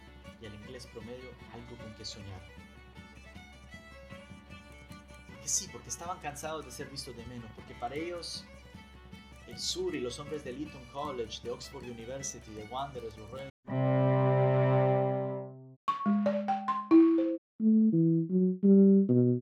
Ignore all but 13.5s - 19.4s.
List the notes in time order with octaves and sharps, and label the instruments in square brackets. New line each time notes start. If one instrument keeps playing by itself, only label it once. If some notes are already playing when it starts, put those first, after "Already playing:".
[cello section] C3 [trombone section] G3
[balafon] C#6
G#3
D5
G5
C6
E4
C5
[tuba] A3
E3
F#3
G3
B2